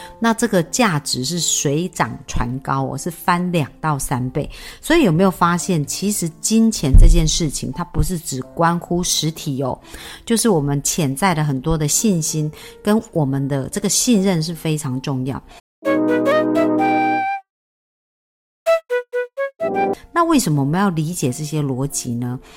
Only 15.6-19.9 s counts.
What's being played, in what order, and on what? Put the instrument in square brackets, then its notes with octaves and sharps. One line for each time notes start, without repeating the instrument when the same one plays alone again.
[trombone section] B2 G#3 D#4 [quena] C#5
[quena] B4
C#5
D#5
E5
G5
E5
B4
B4
C#5
[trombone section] A#1 G#2 G3 B3 G4 [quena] E5
[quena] G5